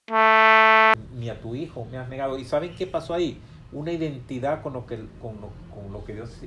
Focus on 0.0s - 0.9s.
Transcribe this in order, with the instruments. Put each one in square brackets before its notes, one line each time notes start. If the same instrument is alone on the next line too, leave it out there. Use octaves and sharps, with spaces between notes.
[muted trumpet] A3